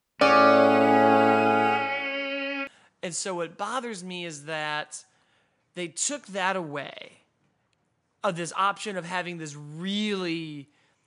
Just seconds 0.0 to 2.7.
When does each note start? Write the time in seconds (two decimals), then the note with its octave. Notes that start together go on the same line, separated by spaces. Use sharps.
0.21 A2 C#4 G#4 D5 F#5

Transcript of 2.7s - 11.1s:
And so what bothers me is that they took that away of this option of having this really